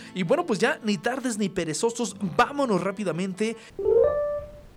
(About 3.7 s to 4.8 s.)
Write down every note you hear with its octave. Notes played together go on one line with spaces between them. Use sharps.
G4
A4
A#4
C5
D5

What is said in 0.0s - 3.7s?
Y bueno, pues ya ni tardes ni perezosos, vámonos rápidamente